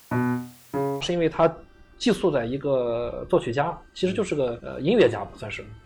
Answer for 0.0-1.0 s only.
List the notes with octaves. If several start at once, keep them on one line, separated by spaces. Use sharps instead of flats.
B2
C#3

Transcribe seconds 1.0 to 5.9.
是因为他寄宿在一个作曲家，其实就是个呃音乐家吧，算是。